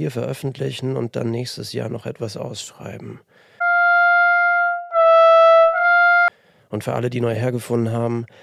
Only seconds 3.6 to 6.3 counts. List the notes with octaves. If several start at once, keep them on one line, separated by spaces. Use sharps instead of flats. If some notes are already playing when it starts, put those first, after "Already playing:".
Already playing: F5
E5
F5